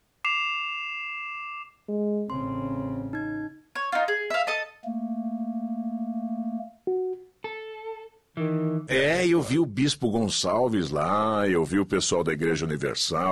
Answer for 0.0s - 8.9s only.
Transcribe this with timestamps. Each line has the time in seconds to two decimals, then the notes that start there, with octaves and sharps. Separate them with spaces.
0.24 D6 C7 E7 F7
1.89 G#3
2.30 A1 C#3 C4 C6
3.13 D#4 G#6
3.75 C#5
3.92 D#4 F4
4.08 G#4
4.30 E5 F5
4.47 A4 D#5 A5
4.85 A3 A#3
6.87 F#4
7.44 A4
8.37 D#3 E3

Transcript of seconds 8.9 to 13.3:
é, eu vi o Bispo Gonçalves lá, eu vi o pessoal da Igreja Universal.